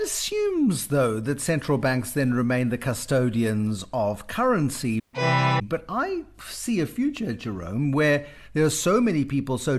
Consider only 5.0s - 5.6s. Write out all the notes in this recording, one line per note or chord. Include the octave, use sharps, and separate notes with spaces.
C3 E3 G3 B4